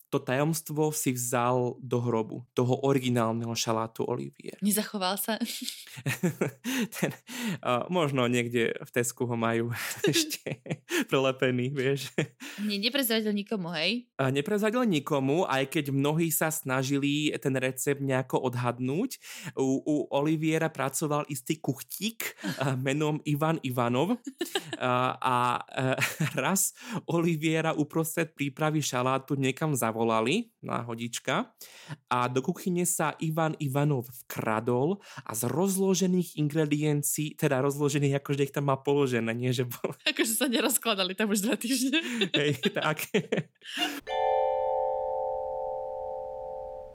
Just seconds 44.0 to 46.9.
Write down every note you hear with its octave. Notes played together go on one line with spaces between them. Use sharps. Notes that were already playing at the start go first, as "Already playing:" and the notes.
A4 C5 D5 F#5 G5 A5